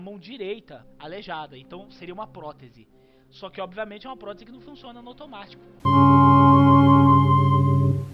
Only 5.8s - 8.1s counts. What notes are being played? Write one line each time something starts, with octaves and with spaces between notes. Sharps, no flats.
G2 C#3 C#4 C6